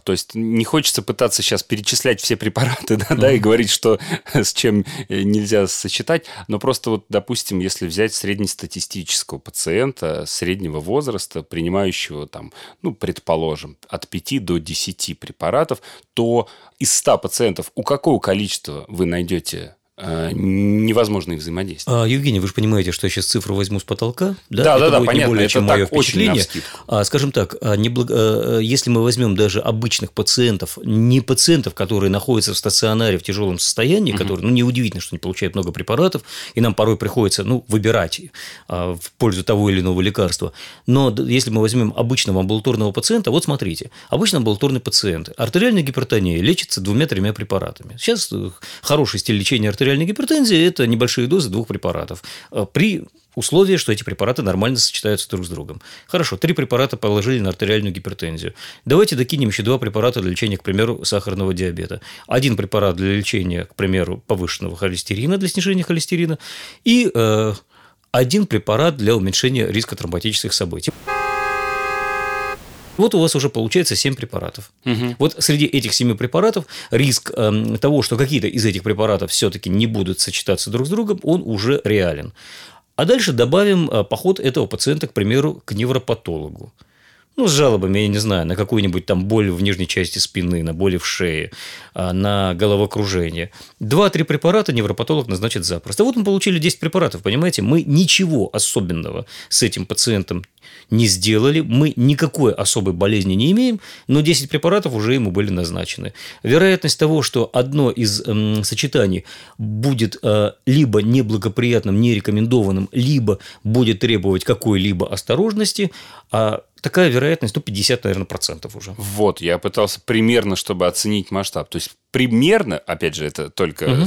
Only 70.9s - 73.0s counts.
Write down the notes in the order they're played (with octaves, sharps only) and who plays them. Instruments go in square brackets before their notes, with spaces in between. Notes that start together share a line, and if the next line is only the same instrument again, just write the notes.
[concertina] G4 G#4 C5 G#5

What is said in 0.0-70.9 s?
То есть, не хочется пытаться сейчас перечислять все препараты, да, да и говорить, что с чем э, нельзя сочетать, но просто вот, допустим, если взять среднестатистический психического пациента среднего возраста, принимающего, там, ну, предположим, от 5 до 10 препаратов, то из 100 пациентов у какого количества вы найдете Э, невозможно их взаимодействие. А, Евгений, вы же понимаете, что я сейчас цифру возьму с потолка. Да, да, да, да понятно. Не более, это чем так, мое впечатление. А, скажем так, а, не благ... А, если мы возьмем даже обычных пациентов, не пациентов, которые находятся в стационаре в тяжелом состоянии, угу. которые, ну, неудивительно, что они получают много препаратов, и нам порой приходится, ну, выбирать а, в пользу того или иного лекарства. Но если мы возьмем обычного амбулаторного пациента, вот смотрите, обычно амбулаторный пациент, артериальная гипертония лечится двумя-тремя препаратами. Сейчас э, хороший стиль лечения артериальной артериальной гипертензии– это небольшие дозы двух препаратов э, при условии, что эти препараты нормально сочетаются друг с другом. Хорошо, три препарата положили на артериальную гипертензию. Давайте докинем еще два препарата для лечения, к примеру, сахарного диабета. Один препарат для лечения, к примеру, повышенного холестерина, для снижения холестерина, и э, один препарат для уменьшения риска тромботических событий.